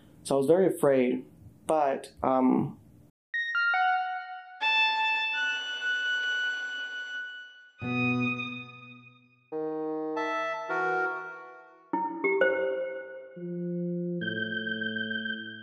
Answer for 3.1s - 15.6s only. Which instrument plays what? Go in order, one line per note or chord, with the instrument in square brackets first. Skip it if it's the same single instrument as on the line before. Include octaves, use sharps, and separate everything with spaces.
[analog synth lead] A#6
F6
F#5
[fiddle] A5
F#6
[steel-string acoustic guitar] B2 B3 [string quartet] D#6
[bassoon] D#3
[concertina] E5 A5
[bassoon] E3 [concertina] F#4 A#4
[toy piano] E4
G4
C5
[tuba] F3
[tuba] A2 [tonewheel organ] G6